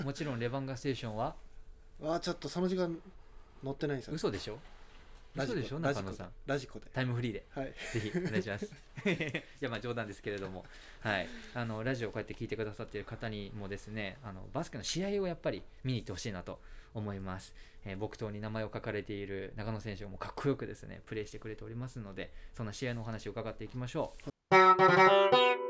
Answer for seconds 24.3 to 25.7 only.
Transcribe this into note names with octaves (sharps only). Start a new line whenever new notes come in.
F#3
F#3
F3
F#3
G3
B3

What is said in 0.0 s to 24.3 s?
もちろんレバンガステーションは？ああちょっとその時間乗ってないんですよ嘘でしょ？ラジコ嘘でしょ中野さん。ラジコで。タイムフリーで。はい。ぜひお願いします。いやまあ冗談ですけれども、はい、あのラジオをこうやって聞いてくださっている方にもですね、あのバスケの試合をやっぱり見に行ってほしいなと思います。えー僕とに名前を書かれている中野選手もかっこよくですねプレーしてくれておりますので、そんな試合のお話を伺っていきましょう。